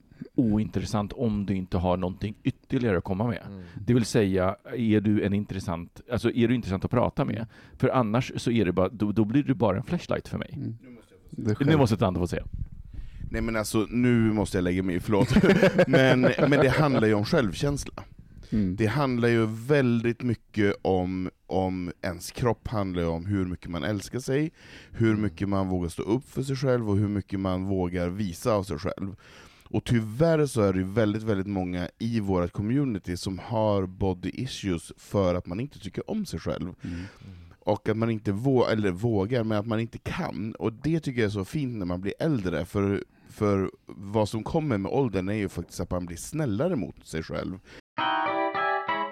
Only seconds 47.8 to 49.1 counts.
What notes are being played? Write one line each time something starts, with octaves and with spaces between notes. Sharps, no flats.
D#4 E4 F#4 G5
E4 G4 D5
G4 D5 E5 G#5
G#3 E4 C#5 B5